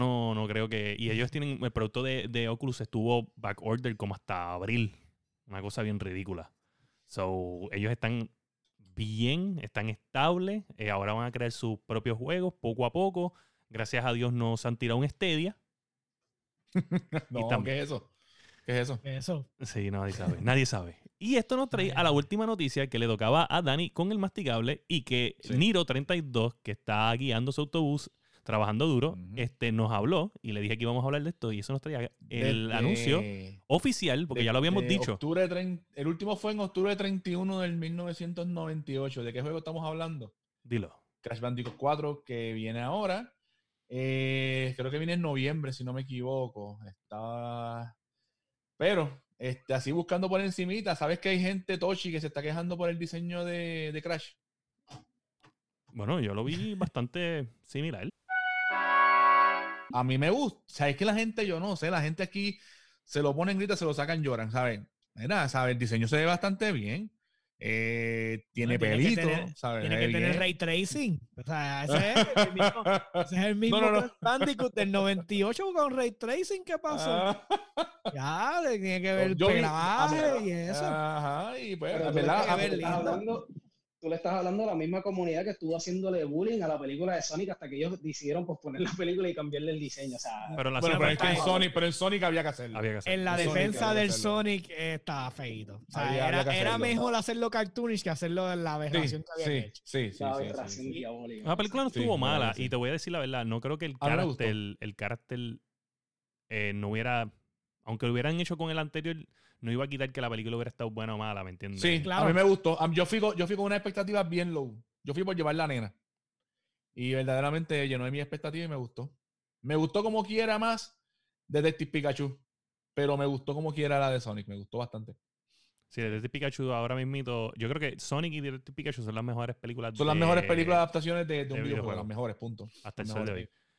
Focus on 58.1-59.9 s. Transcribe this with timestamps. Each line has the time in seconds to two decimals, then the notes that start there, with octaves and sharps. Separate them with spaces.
58.30 F#5
58.71 G3 C#4 E4 C#5 F#5 C#6